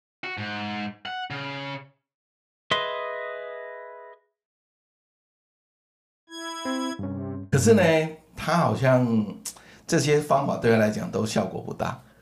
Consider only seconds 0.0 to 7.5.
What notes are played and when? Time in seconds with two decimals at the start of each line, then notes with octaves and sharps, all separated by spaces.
0.24 F#4
0.38 G#2
1.06 F#5
1.31 C#3
2.71 G#4 B4 D#5 E5 C6
6.29 E4 G#6
6.65 C4
6.99 G2 C3 C#4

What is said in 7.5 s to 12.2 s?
可是呢，他好像。这些方法对他来讲都效果不大，